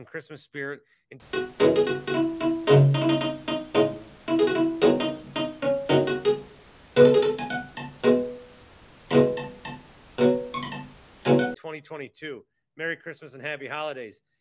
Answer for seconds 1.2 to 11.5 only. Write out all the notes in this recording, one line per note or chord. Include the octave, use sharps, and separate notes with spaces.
F#4
F#2 E3 G#3 G#4
G#4
F#4
F#4
E4
E4
F#2 C#3 G#3 D#4
D#4
E4
D#4
D#4
D#4
A2 G#3 D#4
E4
G#4
F#4
E4
E2 D#3 F#3 G#4
D#4
D#4
C#4
F#2 D#3 F#3 D#4
F#4
G#4
B2 G#3 B4
A4
G#4
A4
G#5
F#5
A5
B2 G#3
E2 B2 G#3 B5
A5
A5
B2 F#3
C#6
B5
A5
E2 B2 F#3 G#5
F#5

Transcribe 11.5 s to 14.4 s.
2022. Merry Christmas and happy holidays.